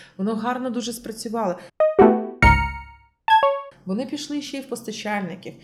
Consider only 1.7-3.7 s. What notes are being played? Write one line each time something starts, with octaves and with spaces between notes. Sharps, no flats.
D#5
A3 B3 E4 F#4 G4
G1 C#2 G#2 A#5 F6 C#7
A5 G#6
C#5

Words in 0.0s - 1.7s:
Воно гарно дуже спрацювало.